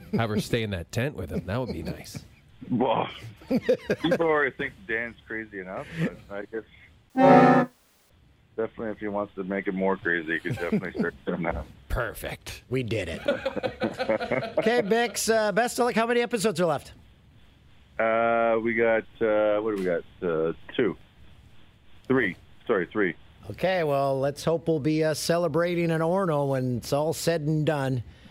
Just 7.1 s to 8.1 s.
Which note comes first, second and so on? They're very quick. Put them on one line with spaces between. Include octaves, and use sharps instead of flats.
C4 F#3 D3 F3 B3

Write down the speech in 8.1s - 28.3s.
definitely if he wants to make it more crazy, he can definitely start doing that. Perfect. We did it. okay, Bix, uh, best of luck. How many episodes are left? Uh, we got uh, what do we got? Uh, two, three. Sorry, three. Okay, well, let's hope we'll be uh, celebrating an Orono when it's all said and done.